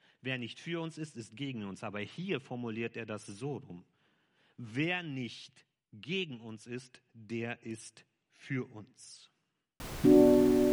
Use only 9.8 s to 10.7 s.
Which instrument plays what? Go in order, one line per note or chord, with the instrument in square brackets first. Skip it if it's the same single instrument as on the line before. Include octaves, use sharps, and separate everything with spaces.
[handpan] B3 D4 F#4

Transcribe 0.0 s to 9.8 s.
Wer nicht für uns ist, ist gegen uns. Aber hier formuliert er das so rum. Wer nicht gegen uns ist, der ist für uns.